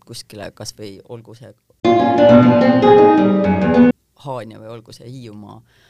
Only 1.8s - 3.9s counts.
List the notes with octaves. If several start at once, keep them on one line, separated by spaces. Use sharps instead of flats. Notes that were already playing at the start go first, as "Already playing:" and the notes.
F4
C#4
D4
B2
F3
C4
G#4
D#4
G3
F#2
E2
B3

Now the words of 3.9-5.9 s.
Haanja või olgu see Hiiumaa